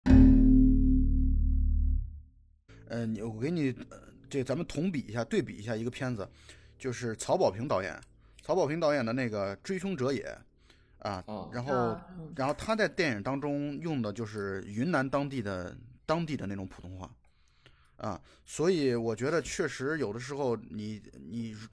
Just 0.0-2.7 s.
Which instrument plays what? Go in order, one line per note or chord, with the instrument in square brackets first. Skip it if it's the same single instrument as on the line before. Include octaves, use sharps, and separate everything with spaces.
[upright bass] D1 C4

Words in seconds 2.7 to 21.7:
呃，你我给你这咱们同比一下，对比一下一个片子，就是曹保平导演。曹保平导演的那个《追凶者也》，啊，然后，然后他在电影当中用的就是云南当地的当地的那种普通话，啊，所以我觉得确实有的时候你你